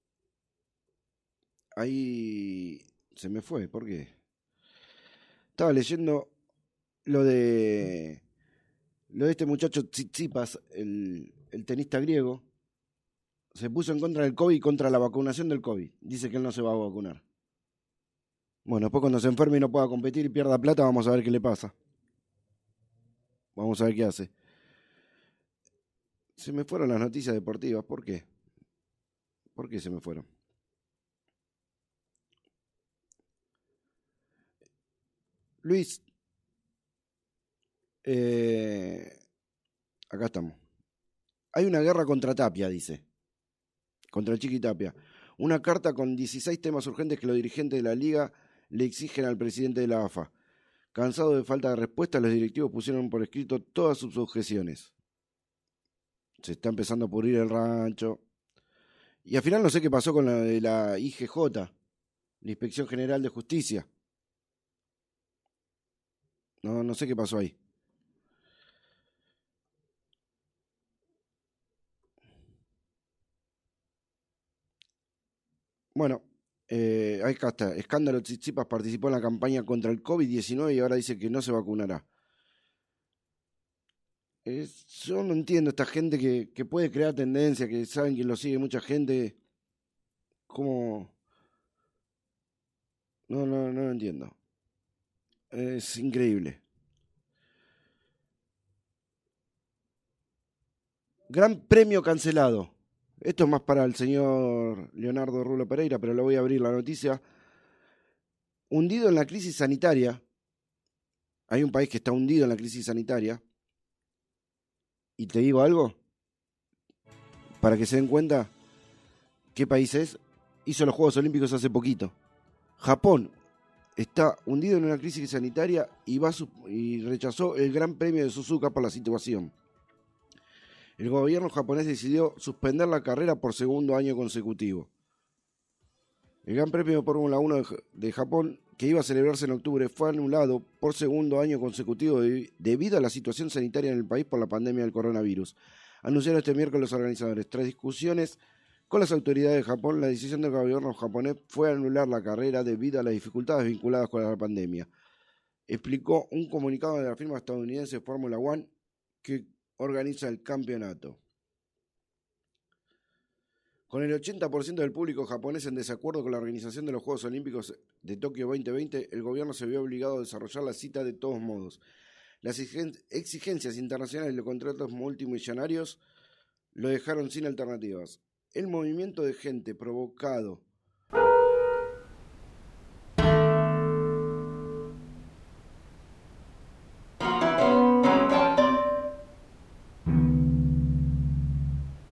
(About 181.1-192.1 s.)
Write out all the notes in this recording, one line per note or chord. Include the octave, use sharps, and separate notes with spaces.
G#4 A#4 B4
D3 D#3 A3 B3
F3 A#3 F4 F#4
E3 E4
B3 C#4 C5
E3 F#3 G#3 C4 C#4
F3 C#4 D5 G5 A5
C4 D5
C#2 D#3 F3 B3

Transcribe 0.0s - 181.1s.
Ahí se me fue, ¿por qué? Estaba leyendo lo de. Lo de este muchacho Tsitsipas, el, el tenista griego. Se puso en contra del COVID y contra la vacunación del COVID. Dice que él no se va a vacunar. Bueno, después cuando se enferme y no pueda competir y pierda plata, vamos a ver qué le pasa. Vamos a ver qué hace. Se me fueron las noticias deportivas. ¿Por qué? ¿Por qué se me fueron? Luis. Eh, acá estamos. Hay una guerra contra Tapia, dice. Contra el Chiqui Tapia. Una carta con 16 temas urgentes que los dirigentes de la liga le exigen al presidente de la AFA. Cansado de falta de respuesta, los directivos pusieron por escrito todas sus objeciones. Se está empezando a pudrir el rancho. Y al final no sé qué pasó con la de la IGJ, la Inspección General de Justicia. No, no sé qué pasó ahí. Bueno, eh, ahí acá está. Escándalo Tsitsipas participó en la campaña contra el COVID-19 y ahora dice que no se vacunará. Es- yo no entiendo esta gente que, que puede crear tendencia, que saben que lo sigue mucha gente. ¿Cómo? No, no, no lo entiendo. Es increíble. Gran premio cancelado. Esto es más para el señor Leonardo Rulo Pereira, pero lo voy a abrir la noticia. Hundido en la crisis sanitaria. Hay un país que está hundido en la crisis sanitaria. Y te digo algo, para que se den cuenta qué país es, hizo los Juegos Olímpicos hace poquito. Japón está hundido en una crisis sanitaria y, va y rechazó el Gran Premio de Suzuka por la situación. El gobierno japonés decidió suspender la carrera por segundo año consecutivo. El Gran Premio de Fórmula 1 de Ja- de Japón, que iba a celebrarse en octubre, fue anulado por segundo año consecutivo debi- debido a la situación sanitaria en el país por la pandemia del coronavirus. Anunciaron este miércoles los organizadores. Tras discusiones con las autoridades de Japón, la decisión del gobierno japonés fue anular la carrera debido a las dificultades vinculadas con la pandemia. Explicó un comunicado de la firma estadounidense Fórmula One que organiza el campeonato. Con el 80% del público japonés en desacuerdo con la organización de los Juegos Olímpicos de Tokio 2020, el gobierno se vio obligado a desarrollar la cita de todos modos. Las exigen- exigencias internacionales y los contratos multimillonarios lo dejaron sin alternativas. El movimiento de gente provocado